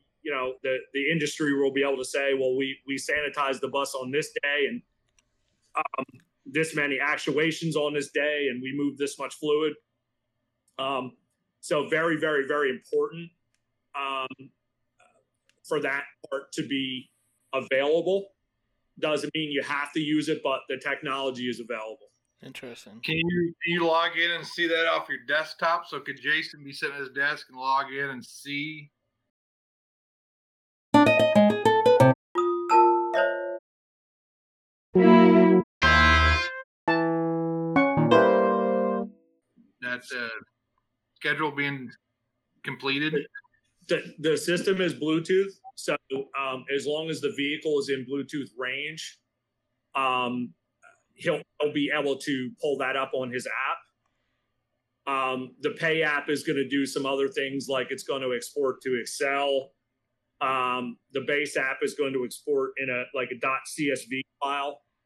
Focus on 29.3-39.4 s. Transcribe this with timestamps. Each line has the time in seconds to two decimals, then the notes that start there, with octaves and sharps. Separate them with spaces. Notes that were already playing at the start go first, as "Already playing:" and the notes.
30.94 D4
31.06 D#5
31.19 D#5
31.35 G#3
31.50 G#4
31.65 A4
31.86 B4
32.00 C3
32.35 F4 D#6
32.69 F4 A#4 A5 E6
33.14 C5 C#5 D#5 E5
34.95 F#3 A#3 E4
35.83 D#2 E4 F4 C5
36.88 E3 A5
37.76 C#4 F#5 C#6
37.97 A#2 D#3
38.11 G3 A#3 E4 B4 C5